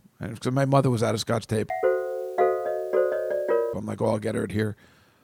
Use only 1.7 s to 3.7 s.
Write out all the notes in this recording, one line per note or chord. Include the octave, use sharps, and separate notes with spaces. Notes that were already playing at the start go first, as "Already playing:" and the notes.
Already playing: E5 F#5
F#4 A4 C5
F#4 A4 C5 D#5 F5
C#5 D#5
F#4 A4 C5 D5
C#5 D#5
D5
F4 A#4 C#5 D5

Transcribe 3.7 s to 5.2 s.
I'm like, oh, I'll get her it here.